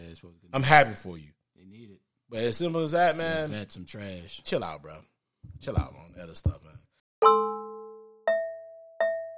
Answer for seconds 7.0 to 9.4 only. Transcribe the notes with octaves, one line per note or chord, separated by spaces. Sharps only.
A4 G#5 C6 E6
E5
E5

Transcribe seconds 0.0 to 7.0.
that's what I'm happy for you. they need it. But as simple as that, man. Vet some trash. chill out, bro. Chill out on the other stuff, man.